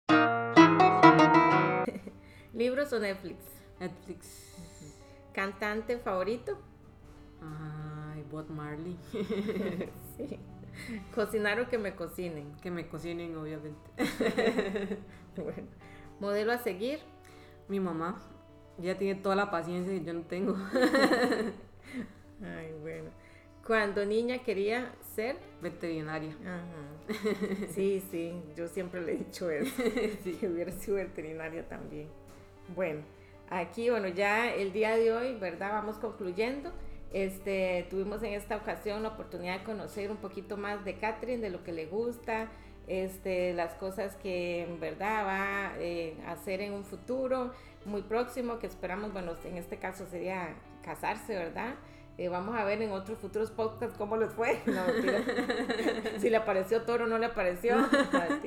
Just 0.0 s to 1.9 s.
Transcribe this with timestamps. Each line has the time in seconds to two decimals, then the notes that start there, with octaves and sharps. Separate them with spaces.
0.09 A#2 A#3 D#4
0.56 G#2 E3 G#3 E4
0.80 F#4
1.03 E2 D#3 A#3 E4
1.19 D#4
1.34 E4
1.50 G#2 D#3 F#3 B3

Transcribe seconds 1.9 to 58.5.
¿Libros o Netflix? Netflix. ¿Cantante favorito? Ay, Bob Marley. sí. ¿Cocinar o que me cocinen? Que me cocinen, obviamente. bueno. ¿Modelo a seguir? Mi mamá. Ella tiene toda la paciencia y yo no tengo. Ay, bueno. Cuando niña quería ser veterinaria. Sí, sí, yo siempre le he dicho eso, que hubiera sido veterinaria también. Bueno, aquí, bueno, ya el día de hoy, ¿verdad? Vamos concluyendo. Este, tuvimos en esta ocasión la oportunidad de conocer un poquito más de Catherine, de lo que le gusta, este, las cosas que en verdad va eh, a hacer en un futuro muy próximo, que esperamos, bueno, en este caso sería casarse, ¿verdad? Eh, vamos a ver en otros futuros podcasts cómo les fue. No, si le apareció toro o no le apareció.